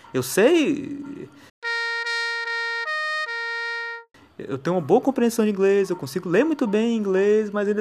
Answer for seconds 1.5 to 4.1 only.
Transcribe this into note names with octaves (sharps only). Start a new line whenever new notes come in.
A#4
A#4
A#4
D#5
A#4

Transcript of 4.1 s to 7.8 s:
eu tenho uma boa compreensão de inglês, eu consigo ler muito bem inglês, mas ainda